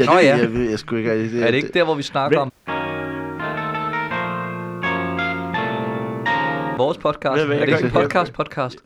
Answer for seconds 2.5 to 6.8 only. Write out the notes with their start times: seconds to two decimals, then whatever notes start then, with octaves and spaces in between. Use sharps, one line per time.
2.67 F#2 D#3 A#3 C#4
3.39 D#2 D#3 A3 F4
3.57 A4
3.75 A4
3.93 A#4
4.10 A#2 F3 A3 C5
4.83 F#2 F3 A#3 C#5
5.19 F5
5.54 C2 A#2 A3 A5
6.26 D#2 C#3 F3 A#3 A#5